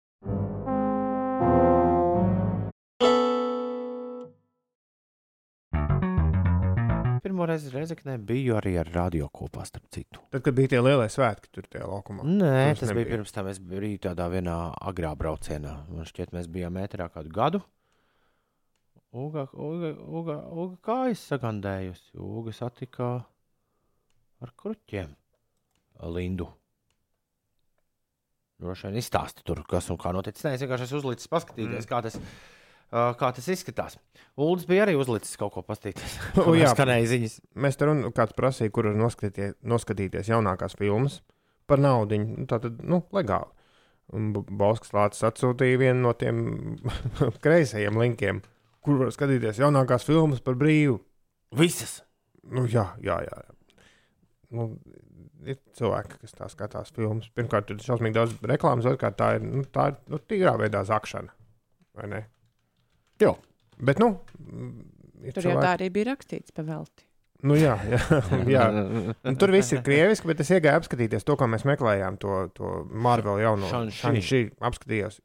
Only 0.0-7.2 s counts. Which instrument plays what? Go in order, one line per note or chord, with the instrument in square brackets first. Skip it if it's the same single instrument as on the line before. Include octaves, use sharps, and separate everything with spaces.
[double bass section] G#1 G2
[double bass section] G#3 [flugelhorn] C4
[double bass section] E2 B2 [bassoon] F3
[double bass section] A1 G#2 F#3
[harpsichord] B3 C#4 A4 E5
[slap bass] D2
F#1
F#3
D#2
F#2
F2
F#2
A#2
A1
B2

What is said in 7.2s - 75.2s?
pirmo reizi Reizeknē biju arī ar radio kopā, starp citu. Tad, kad bija tie lielie svētki tur tajā laukumā. Nē, tas bija nebija. pirms tam. Es biju tādā vienā agrā braucienā. Man šķiet, mēs bijām metrā kādu gadu. Uga, uga, uga, uga kājas sagandējusi. Uga satika ar kruķiem Lindu. Droši vien izstāsta tur, kas un kā noticis. Nē, es vienkārši esmu uzlicis paskatīties, mm. kā tas. Uh, kā tas izskatās? Uldis bija arī uzlicis kaut ko paskatīties. O, jā. skanēja ziņas. Mēs tur runājam, kāds prasīja, kur var noskatīties, noskatīties jaunākās filmas par naudu. Nu, tā tad, nu, legāli. Un B- Bauskas Lācis atsūtīja vienu no tiem kreisajiem linkiem, kur var skatīties jaunākās filmas par brīvu. Visas! Nu, jā, jā, jā. Nu, ir cilvēki, kas tā skatās filmas. Pirmkārt, tur ir šausmīgi daudz reklāmas, otrkārt, tā ir, nu, tā ir nu, tīrā veidā zakšana. vai ne? Jā. Bet, nu, Tur jau tā arī bija rakstīts pa velti. Nu, jā, jā, jā. Un tur viss ir krieviski, bet es iegāju apskatīties to, ko mēs meklējām. To, to Marvel jauno Shang-Chi. šī apskatījos.